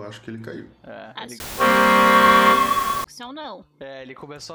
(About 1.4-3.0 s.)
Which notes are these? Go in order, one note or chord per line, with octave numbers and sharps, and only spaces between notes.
G3 A#3 C4 C#6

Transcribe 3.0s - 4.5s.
que são não. é, ele começou